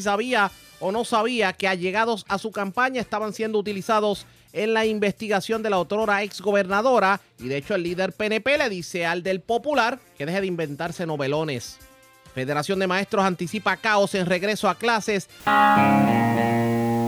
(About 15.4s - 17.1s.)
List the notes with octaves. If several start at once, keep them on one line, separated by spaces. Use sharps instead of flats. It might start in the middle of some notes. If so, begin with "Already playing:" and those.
G#3 C#4
G#2 C#3
A#2
A#2